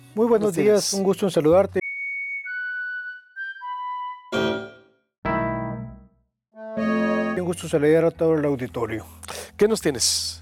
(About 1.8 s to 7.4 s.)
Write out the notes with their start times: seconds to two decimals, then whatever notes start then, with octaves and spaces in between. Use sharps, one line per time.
1.82 C#7
2.45 F#6
3.36 G6
3.61 B5
4.33 A1 D2 G5 F6
5.25 B1 B2 D#3 G3 A3 E4
6.54 A3
6.77 F2 A3 C#5 D#5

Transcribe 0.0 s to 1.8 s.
Muy buenos días, un gusto en saludarte